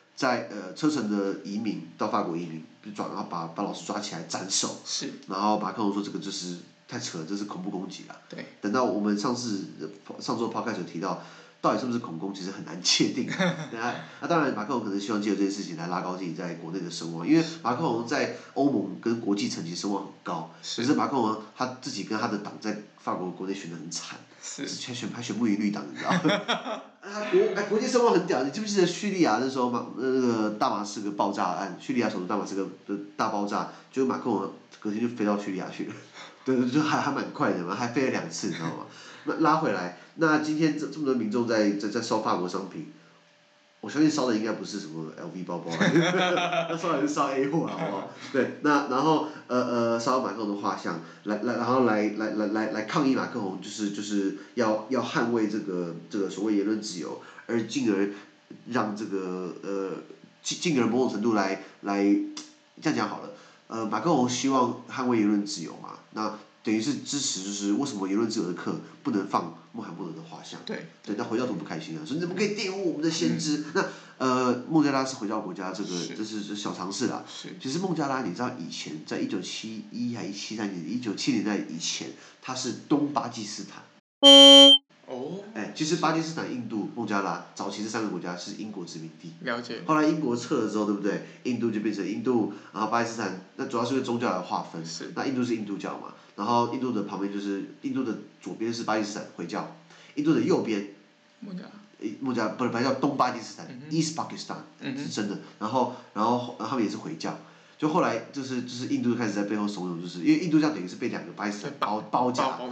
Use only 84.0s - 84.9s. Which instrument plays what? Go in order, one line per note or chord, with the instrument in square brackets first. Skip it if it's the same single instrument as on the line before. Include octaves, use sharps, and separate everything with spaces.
[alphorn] C#4 [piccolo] G7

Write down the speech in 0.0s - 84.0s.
在呃车臣的移民到法国移民，就转然后把把老师抓起来斩首，是，然后马克龙说这个就是太扯了，这是恐怖攻击了，对，等到我们上次 上周 podcast 有提到。到底是不是恐攻，其实很难界定。那那当然，马克龙可能希望借由这件事情来拉高自己在国内的声望，因为马克龙在欧盟跟国际层级声望很高。可是马克龙他自己跟他的党在法国国内选的很惨，是选选还选不赢绿党，你知道吗？啊国哎国际声望很屌，你记不记得叙利亚那时候马那个大马士革爆炸案，叙利亚首都大马士革的大爆炸，就马克龙隔天就飞到叙利亚去了，对对，就还还蛮快的嘛，还飞了两次，你知道吗？那拉回来，那今天这这么多民众在在在烧法国商品，我相信烧的应该不是什么 LV 包包， 那烧的是烧 A 货，好不好？对，那然后呃呃烧马克龙的画像，来来然后来来来来来抗议马克龙，就是就是要要捍卫这个这个所谓言论自由，而进而让这个呃进进而某种程度来来这样讲好了，呃马克龙希望捍卫言论自由嘛，那。等于是支持，就是为什么言论自由的课不能放穆罕默德的画像？对，对，那回教徒不开心啊，说你怎么可以玷污我们的先知？嗯、那呃，孟加拉是回教国家，这个这是这小常识啦。是。其实孟加拉，你知道以前在一九七一还一七三年，一九七零年代以前，它是东巴基斯坦。